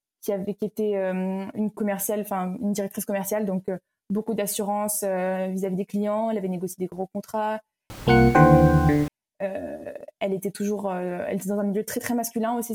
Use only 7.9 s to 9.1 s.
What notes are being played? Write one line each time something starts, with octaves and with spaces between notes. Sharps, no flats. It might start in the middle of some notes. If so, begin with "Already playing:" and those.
C2 A#3 F4 F#5 C#7
D#2 D3 E3 C5 F#5 G5
D3